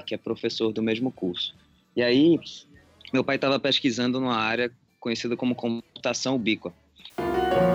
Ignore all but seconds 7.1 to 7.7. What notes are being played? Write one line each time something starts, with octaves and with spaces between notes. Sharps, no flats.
C2 F4
F#4
A#2 F3 C#5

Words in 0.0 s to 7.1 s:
que é professor do mesmo curso. E aí, meu pai estava pesquisando numa área conhecida como computação ubíqua,